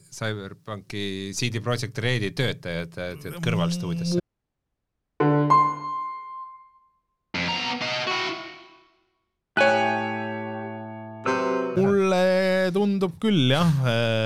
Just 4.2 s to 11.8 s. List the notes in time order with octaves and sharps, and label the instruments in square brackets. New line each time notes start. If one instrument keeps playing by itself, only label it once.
[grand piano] D3
C6
[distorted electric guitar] F2
B3 A#5
F#4 D#5
E4 F#4
[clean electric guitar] A2 G#5 [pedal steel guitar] G4 E5 [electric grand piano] C#5 F#6
[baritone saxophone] C3 [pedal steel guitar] F#3 B4 E6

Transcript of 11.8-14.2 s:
mulle tundub küll jah,